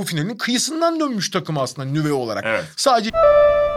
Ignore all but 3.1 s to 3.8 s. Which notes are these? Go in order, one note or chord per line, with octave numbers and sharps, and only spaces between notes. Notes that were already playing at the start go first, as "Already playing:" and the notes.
E5
D5